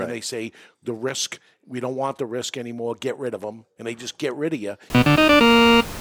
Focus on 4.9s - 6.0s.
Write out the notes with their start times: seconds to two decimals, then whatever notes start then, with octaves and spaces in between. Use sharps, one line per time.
4.95 B2
5.06 D3
5.18 D#4
5.29 D4
5.41 A#3